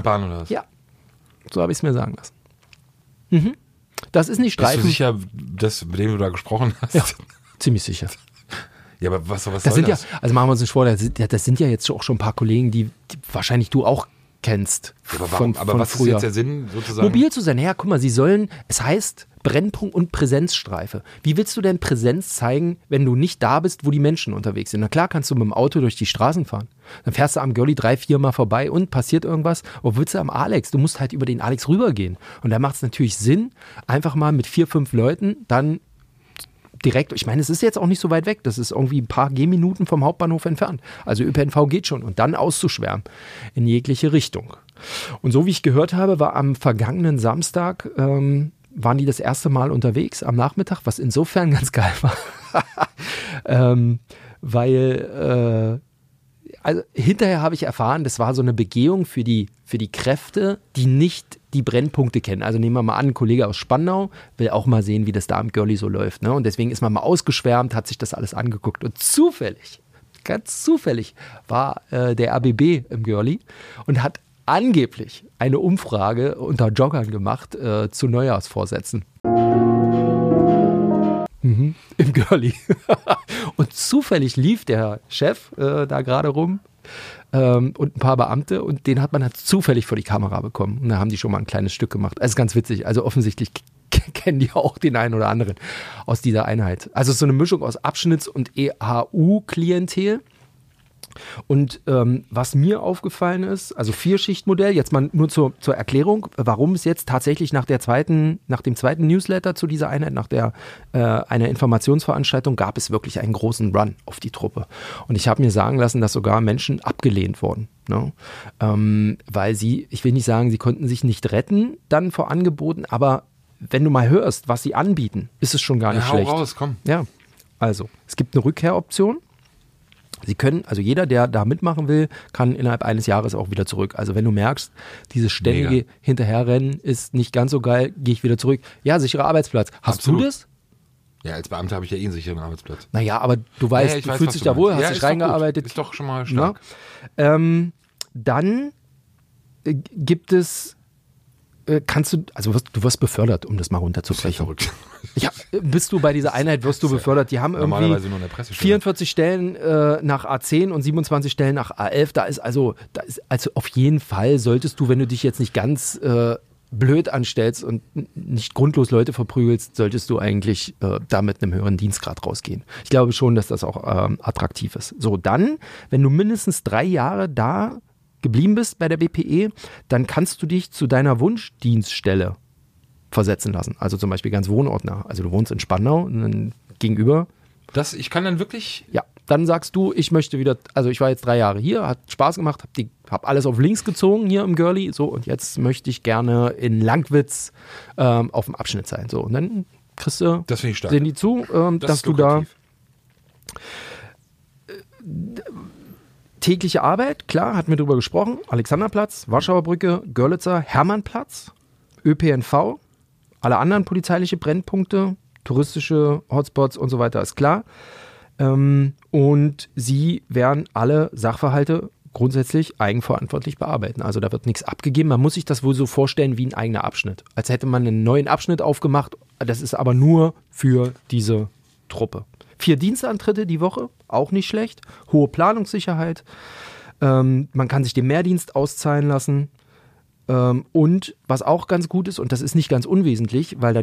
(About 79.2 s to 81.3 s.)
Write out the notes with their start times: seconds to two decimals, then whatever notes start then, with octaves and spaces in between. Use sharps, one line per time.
79.24 A#2 F4
79.52 A#2 F#4
79.80 E3
80.07 E3
80.31 E4
80.35 G#3 F4
80.63 G#3
80.91 D#4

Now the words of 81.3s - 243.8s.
Mhm. Im Girlie. und zufällig lief der Chef äh, da gerade rum ähm, und ein paar Beamte und den hat man halt zufällig vor die Kamera bekommen. Und da haben die schon mal ein kleines Stück gemacht. Ist ganz witzig. Also offensichtlich kennen die auch den einen oder anderen aus dieser Einheit. Also so eine Mischung aus Abschnitts- und EHU-Klientel. Und ähm, was mir aufgefallen ist, also Vierschichtmodell, jetzt mal nur zur, zur Erklärung, warum es jetzt tatsächlich nach der zweiten, nach dem zweiten Newsletter zu dieser Einheit, nach der äh, einer Informationsveranstaltung, gab es wirklich einen großen Run auf die Truppe. Und ich habe mir sagen lassen, dass sogar Menschen abgelehnt wurden. Ne? Ähm, weil sie, ich will nicht sagen, sie konnten sich nicht retten dann vor Angeboten, aber wenn du mal hörst, was sie anbieten, ist es schon gar nicht ja, schlecht. raus, komm. Ja, also es gibt eine Rückkehroption. Sie können, also jeder, der da mitmachen will, kann innerhalb eines Jahres auch wieder zurück. Also wenn du merkst, dieses ständige Mega. Hinterherrennen ist nicht ganz so geil, gehe ich wieder zurück. Ja, sicherer Arbeitsplatz. Hast Absolut. du das? Ja, als Beamter habe ich ja eh einen sicheren Arbeitsplatz. Naja, aber du weißt, Ja, ich du weiß, fühlst dich du da wohl, hast ja, dich ist doch reingearbeitet. Ist doch schon mal stark. Ähm, dann äh, gibt es, äh, kannst du, also wirst, du wirst befördert, um das mal Das ist runterzubrechen. verrückt. Ja, bist du bei dieser Einheit, wirst du befördert. Die haben irgendwie nur in der Pressestelle. 44 Stellen äh, nach A10 und 27 Stellen nach A11. Da ist also, da ist also auf jeden Fall solltest du, wenn du dich jetzt nicht ganz äh, blöd anstellst und nicht grundlos Leute verprügelst, solltest du eigentlich äh, da mit einem höheren Dienstgrad rausgehen. Ich glaube schon, dass das auch ähm, attraktiv ist. So, dann, wenn du mindestens drei Jahre da geblieben bist bei der BPE, dann kannst du dich zu deiner Wunschdienststelle versetzen lassen. Also zum Beispiel ganz wohnortnah. Also du wohnst in Spandau und dann gegenüber Das, ich kann dann wirklich. ja, dann sagst du, ich möchte wieder, also ich war jetzt drei Jahre hier, hat Spaß gemacht, hab, die, hab alles auf links gezogen hier im Girlie, so und jetzt möchte ich gerne in Langwitz ähm, auf dem Abschnitt sein. So, und dann kriegst du, Das finde ich stark. sehen die zu, ähm, Das dass du da tägliche Arbeit, klar, hatten wir drüber gesprochen, Alexanderplatz, Warschauer Brücke, Görlitzer, Hermannplatz, ÖPNV, alle anderen polizeiliche Brennpunkte, touristische Hotspots und so weiter, ist klar. Ähm, und sie werden alle Sachverhalte grundsätzlich eigenverantwortlich bearbeiten. Also da wird nichts abgegeben. Man muss sich das wohl so vorstellen wie ein eigener Abschnitt. Als hätte man einen neuen Abschnitt aufgemacht. Das ist aber nur für diese Truppe. Vier Dienstantritte die Woche, auch nicht schlecht. Hohe Planungssicherheit. Ähm, man kann sich den Mehrdienst auszahlen lassen. Ähm, und was auch ganz gut ist, und das ist nicht ganz unwesentlich, weil da